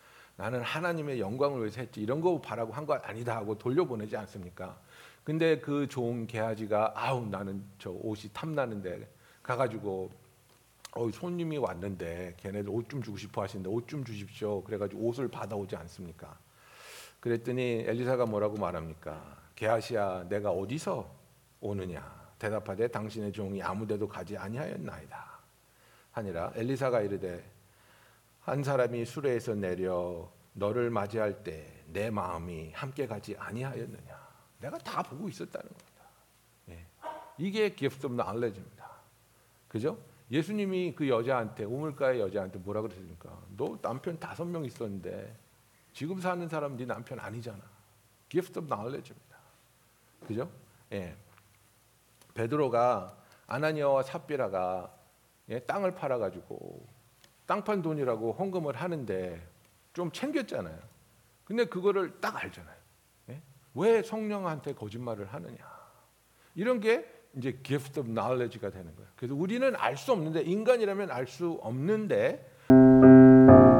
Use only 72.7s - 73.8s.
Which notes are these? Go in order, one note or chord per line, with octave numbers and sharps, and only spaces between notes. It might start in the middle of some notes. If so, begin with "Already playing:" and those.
Already playing: C3
C3
A#1